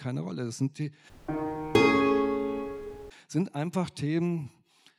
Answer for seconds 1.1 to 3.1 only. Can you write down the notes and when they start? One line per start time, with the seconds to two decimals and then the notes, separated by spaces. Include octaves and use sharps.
1.28 D#3
1.75 A3 C#4 G#4